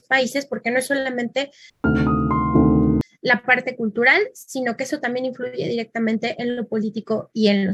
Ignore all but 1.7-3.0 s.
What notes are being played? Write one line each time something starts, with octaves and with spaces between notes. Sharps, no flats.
D2 C3 D#3 F6
D#6
C6
D2 C3 D#3